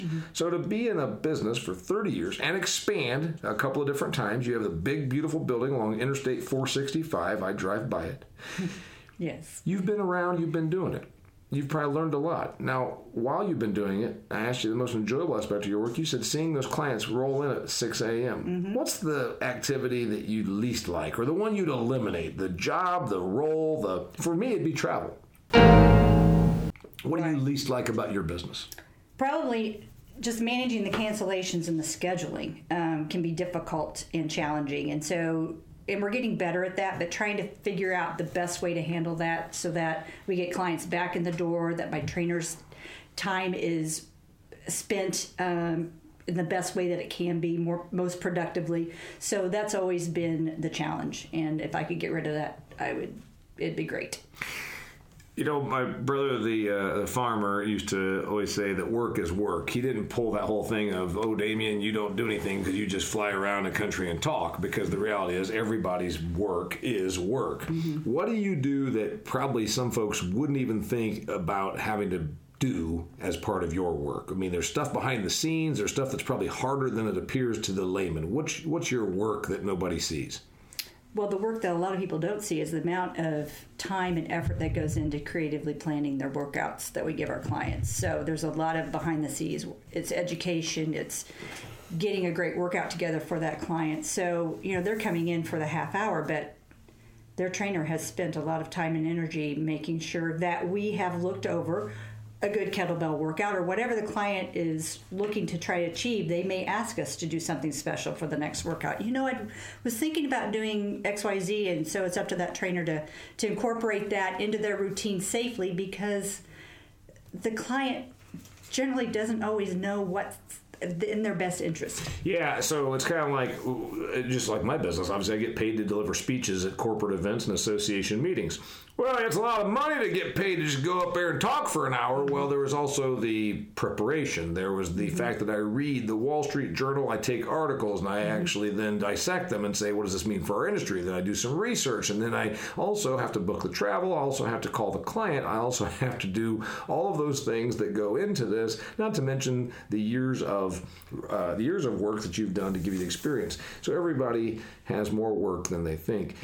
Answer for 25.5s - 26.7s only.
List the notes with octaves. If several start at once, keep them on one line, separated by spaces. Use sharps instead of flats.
A1 G#2 A#3 A#4